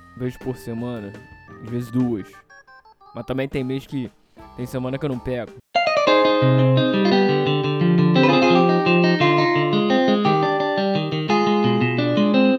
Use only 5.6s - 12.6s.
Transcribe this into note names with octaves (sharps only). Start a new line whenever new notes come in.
F5
D#5
D5
D#4 G#4 C5
D#4
C3
C4
D#4
G3
F4
B3 G4
D3
D3
D3
F3
D3
C4 G4
B4
C4 F4 G#4
F4 G#4
F3 G4
D#4
F3
D#4
D3 F4
D#4
D3
G#3
C4
G#3
D#3 G4
D4
D4
G3
D#3
D#3
G#3 F4 G#4
G#3
B2
B2
D4
G#3
C4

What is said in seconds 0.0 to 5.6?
vez por semana, às vezes duas. Mas também tem mês que tem semana que eu não pego.